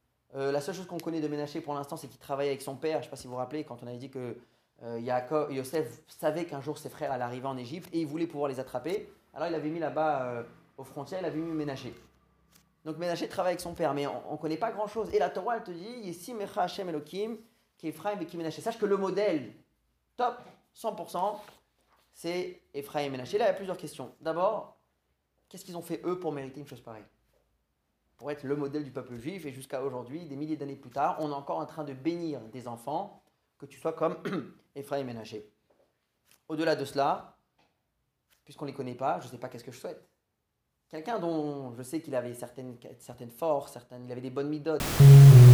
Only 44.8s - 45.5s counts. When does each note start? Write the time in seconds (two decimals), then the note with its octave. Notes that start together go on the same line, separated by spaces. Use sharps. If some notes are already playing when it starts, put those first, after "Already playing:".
45.00 C#3
45.31 B2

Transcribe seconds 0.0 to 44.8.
Euh, la seule chose qu'on connaît de Ménaché pour l'instant, c'est qu'il travaillait avec son père. Je ne sais pas si vous vous rappelez, quand on avait dit que Yaakov, Yosef savait qu'un jour ses frères allaient arriver en Égypte et il voulait pouvoir les attraper. Alors il avait mis là-bas euh, aux frontières, il avait mis Ménaché. Donc Ménaché travaille avec son père, mais on ne connaît pas grand-chose. Et la Torah, elle te dit Yessi Mecha Hashem Elohim, Ephraim et Ménaché. Sache que le modèle top, 100%, c'est Ephraim et Ménaché. Là, il y a plusieurs questions. D'abord, qu'est-ce qu'ils ont fait eux pour mériter une chose pareille? Pour être le modèle du peuple juif, et jusqu'à aujourd'hui, des milliers d'années plus tard, on est encore en train de bénir des enfants, que tu sois comme Ephraim et Ménaché. Au-delà de cela, puisqu'on ne les connaît pas, je ne sais pas qu'est-ce que je souhaite. Quelqu'un dont je sais qu'il avait certaines, certaines forces, certaines, il avait des bonnes midotes,